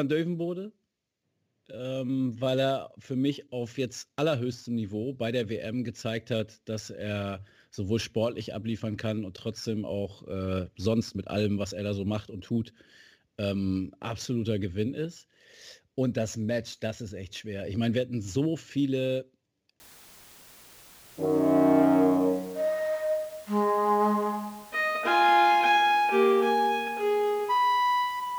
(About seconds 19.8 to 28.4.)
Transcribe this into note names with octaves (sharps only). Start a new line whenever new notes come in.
F#2 D#3 C#4
D#5
G#3
D#5
F4 G#5
G#5
A#3 G4
G#5
G#4
B5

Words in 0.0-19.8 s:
van Dövenbode, ähm, weil er für mich auf jetzt allerhöchstem Niveau bei der WM gezeigt hat, dass er sowohl sportlich abliefern kann und trotzdem auch äh, sonst mit allem, was er da so macht und tut, ähm, absoluter Gewinn ist. Und das Match, das ist echt schwer. Ich meine, wir hatten so viele